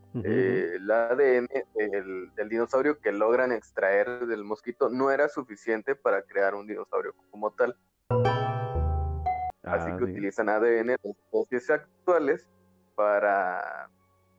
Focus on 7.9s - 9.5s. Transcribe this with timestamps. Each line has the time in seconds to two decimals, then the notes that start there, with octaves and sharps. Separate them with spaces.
8.11 A#2 B4 B5
8.25 C3 G#4 D#5 E5 G5 B5
8.75 D#2
9.26 F#5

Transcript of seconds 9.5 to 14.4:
Así Ah, que sí. utilizan ADN de especies actuales para,